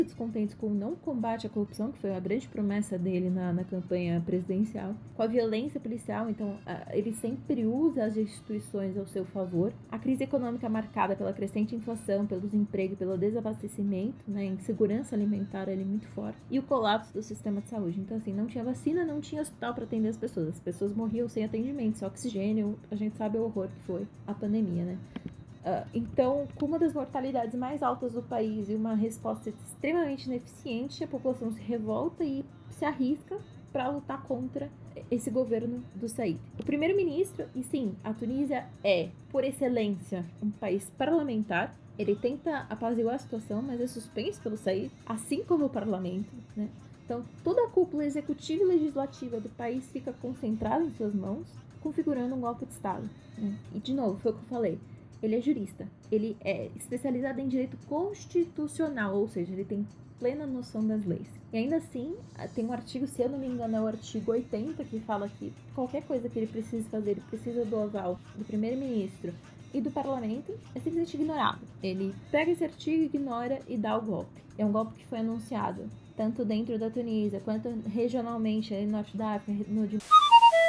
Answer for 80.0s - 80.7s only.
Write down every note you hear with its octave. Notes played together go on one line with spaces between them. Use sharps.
D#6
D6
A#5
A#5
E5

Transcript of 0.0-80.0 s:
descontentes com o não combate à corrupção, que foi a grande promessa dele na, na campanha presidencial, com a violência policial, então ele sempre usa as instituições ao seu favor, a crise econômica marcada pela crescente inflação, pelo desemprego, pelo desabastecimento, né, insegurança alimentar ali muito forte, e o colapso do sistema de saúde. Então, assim, não tinha vacina, não tinha hospital para atender as pessoas, as pessoas morriam sem atendimento, sem oxigênio, a gente sabe o horror que foi a pandemia, né? Uh, então, com uma das mortalidades mais altas do país e uma resposta extremamente ineficiente, a população se revolta e se arrisca para lutar contra esse governo do Said. O primeiro-ministro, e sim, a Tunísia é, por excelência, um país parlamentar. Ele tenta apaziguar a situação, mas é suspenso pelo Said, assim como o parlamento, né? Então, toda a cúpula executiva e legislativa do país fica concentrada em suas mãos, configurando um golpe de Estado. Né? E, de novo, foi o que eu falei ele é jurista. Ele é especializado em direito constitucional, ou seja, ele tem plena noção das leis. E ainda assim, tem um artigo, se eu não me engano, é o artigo 80, que fala que qualquer coisa que ele precise fazer, ele precisa do aval do primeiro-ministro e do parlamento, é simplesmente ignorado. Ele pega esse artigo, ignora e dá o golpe. É um golpe que foi anunciado tanto dentro da Tunísia quanto regionalmente, no norte da África, no,